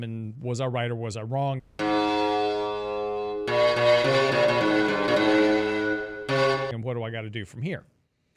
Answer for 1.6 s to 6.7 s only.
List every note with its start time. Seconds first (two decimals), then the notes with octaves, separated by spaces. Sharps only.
1.79 G#2
3.47 A#2
3.76 A#2
4.04 C3
4.32 A#2
4.48 A#2
4.61 G#2
4.88 G2
5.08 A#2
5.16 G#2
6.29 C3